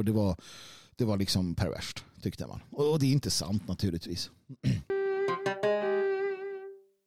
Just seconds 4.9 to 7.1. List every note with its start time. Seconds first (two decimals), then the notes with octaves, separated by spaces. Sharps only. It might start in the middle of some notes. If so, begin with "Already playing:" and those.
Already playing: G4
5.28 F3
5.46 G3
5.63 G#3
5.81 G4